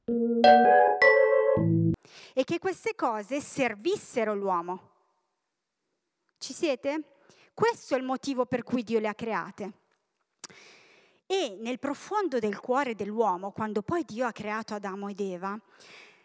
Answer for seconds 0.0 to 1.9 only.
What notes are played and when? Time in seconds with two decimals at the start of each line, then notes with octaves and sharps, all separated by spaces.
0.08 A#3
0.44 D5 F#5
0.65 G#4 B4 G#5
1.02 A4 C5 C#5 B6
1.57 A2 E3